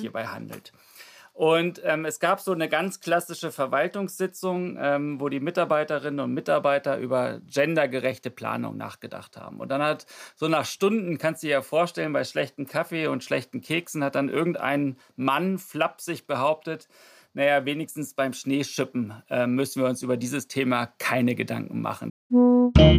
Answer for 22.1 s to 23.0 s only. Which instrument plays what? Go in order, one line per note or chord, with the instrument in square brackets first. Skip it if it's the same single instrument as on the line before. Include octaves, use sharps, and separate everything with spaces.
[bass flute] B3
[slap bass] D2 F3 [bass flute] D#3